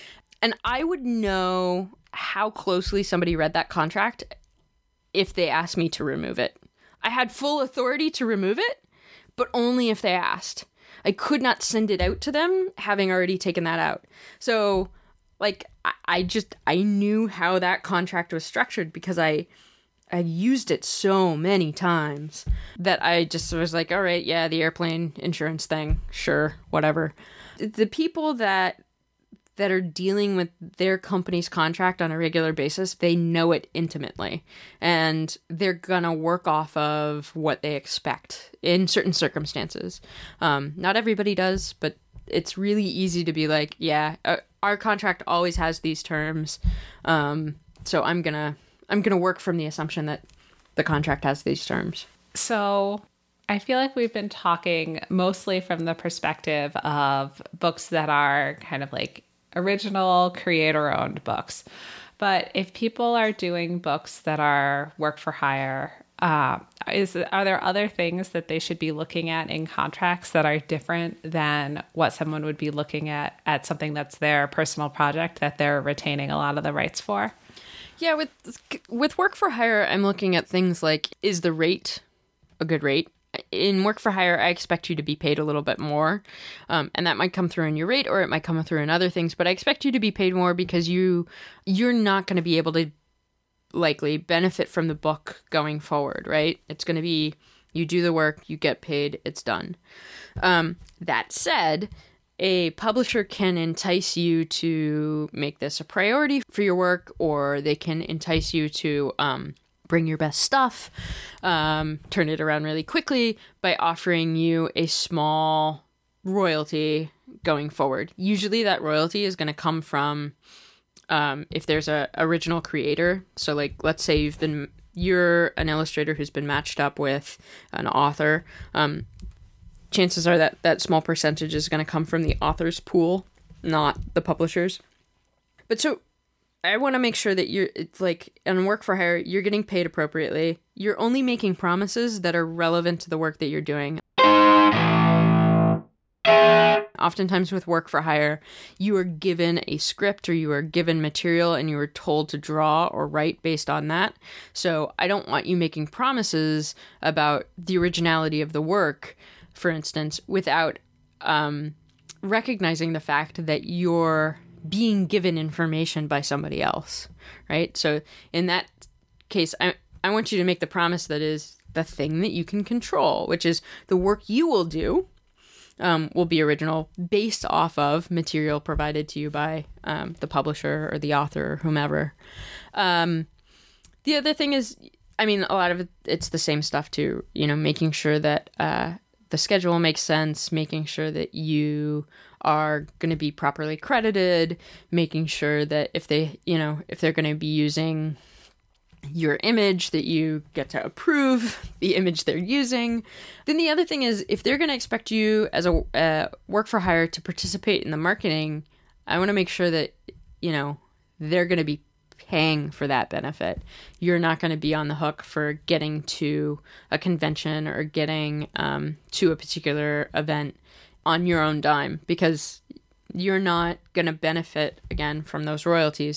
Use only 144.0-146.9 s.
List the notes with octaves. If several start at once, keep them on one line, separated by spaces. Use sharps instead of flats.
D#4 C5
A2 E3
G#4 E5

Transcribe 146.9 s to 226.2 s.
Oftentimes with work for hire, you are given a script or you are given material and you are told to draw or write based on that. So I don't want you making promises about the originality of the work, for instance, without um, recognizing the fact that you're being given information by somebody else, right? So in that case, I I want you to make the promise that is the thing that you can control, which is the work you will do um, will be original based off of material provided to you by um, the publisher or the author or whomever. Um, the other thing is, I mean, a lot of it, it's the same stuff too. You know, making sure that uh, the schedule makes sense, making sure that you are going to be properly credited, making sure that if they, you know, if they're going to be using your image that you get to approve the image they're using. Then the other thing is if they're going to expect you as a uh, work for hire to participate in the marketing, I want to make sure that you know they're going to be paying for that benefit. You're not going to be on the hook for getting to a convention or getting um, to a particular event on your own dime because you're not going to benefit again from those royalties.